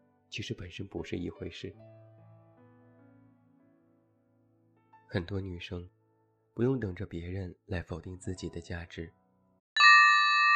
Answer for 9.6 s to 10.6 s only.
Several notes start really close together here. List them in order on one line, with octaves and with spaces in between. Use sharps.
A6 D6 A#6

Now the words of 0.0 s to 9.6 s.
其实本身不是一回事。很多女生，不用等着别人来否定自己的价值，